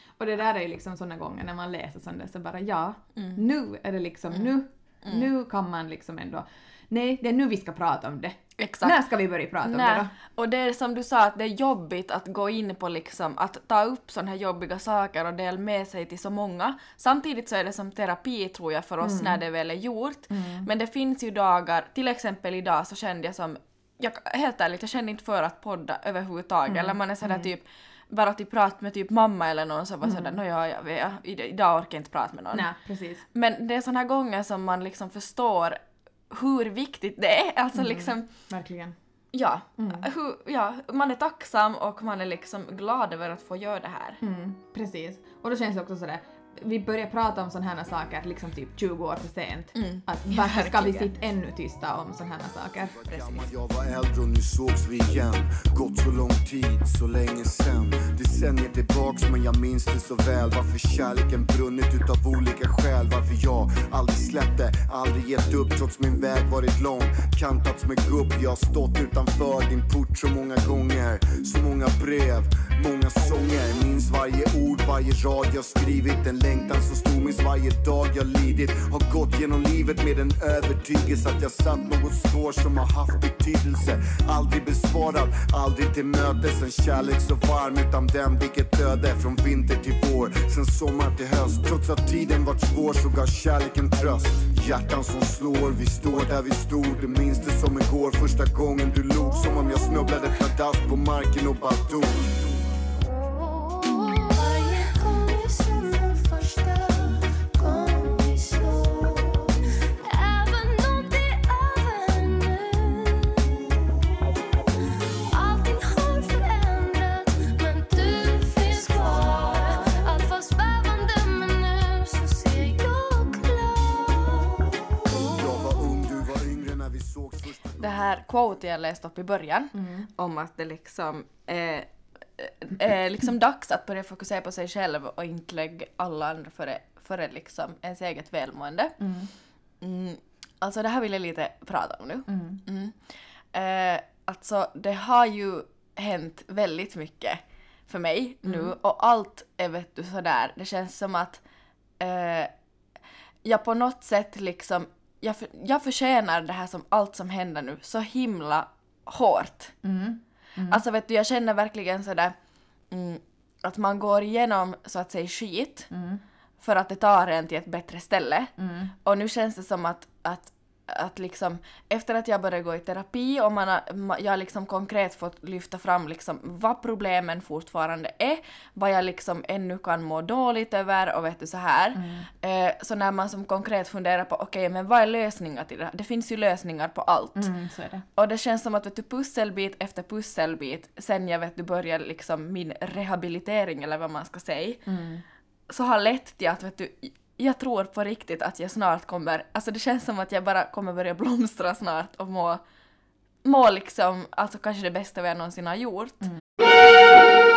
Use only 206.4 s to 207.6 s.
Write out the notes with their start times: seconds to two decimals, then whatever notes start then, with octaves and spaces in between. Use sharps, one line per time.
206.62 A#4 F#5
207.15 A#4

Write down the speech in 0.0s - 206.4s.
Och det där är ju liksom såna gånger när man läser sånt där så bara ja, nu är det liksom nu, nu kan man liksom ändå, nej det är nu vi ska prata om det. Exakt. När ska vi börja prata om det då? och det är som du sa att det är jobbigt att gå in på liksom att ta upp sådana här jobbiga saker och dela med sig till så många. Samtidigt så är det som terapi tror jag för oss när det väl är gjort. Men det finns ju dagar, till exempel idag så kände jag som, jag, helt ärligt jag kände inte för att podda överhuvudtaget eller man är sådär typ bara typ prata med typ mamma eller någon som var sådär nåja jag, jag, idag orkar jag inte prata med någon. Nej, precis. Men det är sådana här gånger som man liksom förstår hur viktigt det är. Alltså liksom, Verkligen. ja, hur, ja, man är tacksam och man är liksom glad över att få göra det här. Mm, precis. Och då känns det också sådär, vi börjar prata om sådana här saker liksom typ 20 år för sent. Att varför ska vi sitta ännu tysta om sådana här saker? gammal, jag var äldre och nu sågs vi igen. Gått så lång tid, så länge sen. Decennier tillbaks men jag minns det så väl. Varför kärleken brunnit utav olika skäl? Varför jag aldrig släppte, aldrig gett upp Trots min väg varit lång. Kantats med gubb, jag har stått utanför din port så många gånger. Så många brev, många sånger. Minns varje ord, varje rad jag skrivit En längtan så stor, minns varje dag jag lidit. Har gått genom livet med en övertygelse Att jag satt något spår som har haft betydelse. Aldrig besvarad, aldrig till mötes. En kärlek så varm utan den, vilket öde Från vinter till vår, sen sommar till höst Trots att tiden varit svår så gav kärleken tröst. Hjärtan som slår, vi står där vi stod. Du minns det som igår, första gången du log. Som om jag snubblade pladask på marken och bara dog. Quote jag läste upp i början om att det liksom är, är liksom dags att börja fokusera på sig själv och inte lägga alla andra före, före liksom ens eget välmående. Mm. Alltså det här vill jag lite prata om nu. Mm. Eh, alltså det har ju hänt väldigt mycket för mig nu och allt är vet du sådär, det känns som att eh, jag på något sätt liksom, jag, för, jag förtjänar det här som allt som händer nu så himla hårt. Alltså vet du, jag känner verkligen sådär mm, att man går igenom så att säga skit för att det tar en till ett bättre ställe. Och nu känns det som att, att att liksom, efter att jag började gå i terapi och man har, jag har liksom konkret fått lyfta fram liksom vad problemen fortfarande är, vad jag liksom ännu kan må dåligt över och vet du så här. Eh, så när man som konkret funderar på okej men vad är lösningar till det här? Det finns ju lösningar på allt. Mm, det. Och det känns som att vet du, pusselbit efter pusselbit, sen jag vet du började liksom min rehabilitering eller vad man ska säga, så har lett till att vet du, jag tror på riktigt att jag snart kommer, alltså det känns som att jag bara kommer börja blomstra snart och må, må liksom, alltså kanske det bästa vi någonsin har gjort